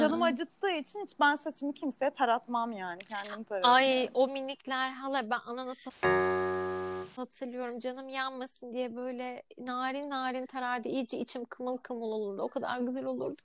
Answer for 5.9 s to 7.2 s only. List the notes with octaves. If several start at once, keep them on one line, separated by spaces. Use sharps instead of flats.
F#2 A#5